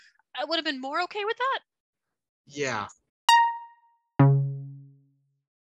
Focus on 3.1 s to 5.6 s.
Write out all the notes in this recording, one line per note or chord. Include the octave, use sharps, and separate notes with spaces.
A#5
C#3